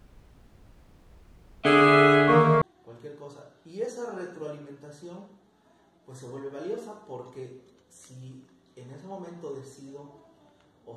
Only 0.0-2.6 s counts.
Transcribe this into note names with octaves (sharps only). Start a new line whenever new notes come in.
D3 G#4 E5
D#3 E3 A#3 C#6